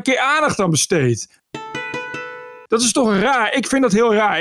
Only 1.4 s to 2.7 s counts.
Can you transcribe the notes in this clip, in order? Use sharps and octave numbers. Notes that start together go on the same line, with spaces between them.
A4
B4
B4
A4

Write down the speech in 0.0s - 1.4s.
een keer aandacht aan besteedt.